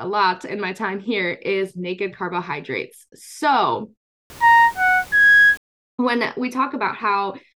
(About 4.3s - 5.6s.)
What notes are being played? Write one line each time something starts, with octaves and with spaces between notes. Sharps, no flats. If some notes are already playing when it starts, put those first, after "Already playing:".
A#5
F#5
G#6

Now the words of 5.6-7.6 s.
when we talk about how